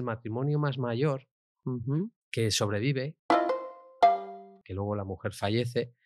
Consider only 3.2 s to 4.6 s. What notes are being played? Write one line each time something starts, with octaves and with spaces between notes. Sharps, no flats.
E4 F4 D#5
C5
G3 F5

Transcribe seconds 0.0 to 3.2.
matrimonio más mayor que sobrevive,